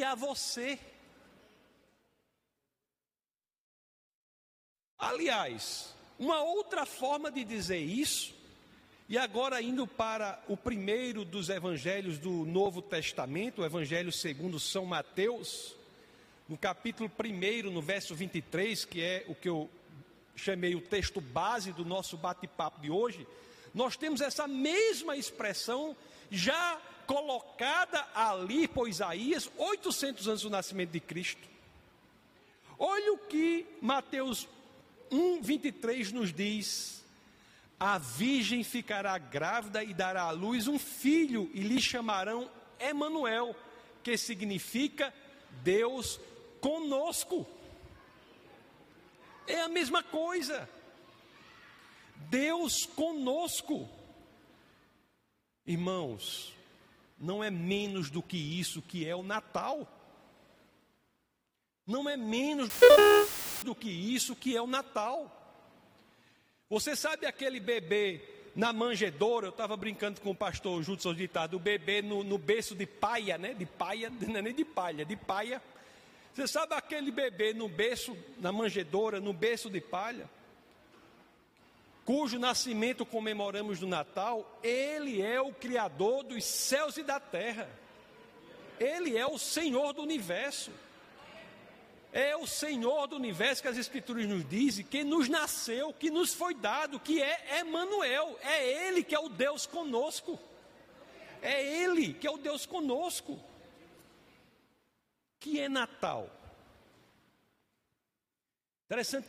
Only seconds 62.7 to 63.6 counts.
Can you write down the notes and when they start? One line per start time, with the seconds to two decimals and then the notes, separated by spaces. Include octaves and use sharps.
62.82 B4
62.90 D5
62.97 G#4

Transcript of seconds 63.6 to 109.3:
do que isso que é o Natal. Você sabe aquele bebê na manjedoura? Eu estava brincando com o pastor Judson ditado, o bebê no, no berço de paia, né? De paia, não é nem de palha, de paia. Você sabe aquele bebê no berço, na manjedoura, no berço de palha? Cujo nascimento comemoramos no Natal, ele é o Criador dos céus e da terra. Ele é o Senhor do universo. É o Senhor do universo que as Escrituras nos dizem, que nos nasceu, que nos foi dado, que é Emmanuel. É Ele que é o Deus conosco. É Ele que é o Deus conosco. Que é Natal? Interessante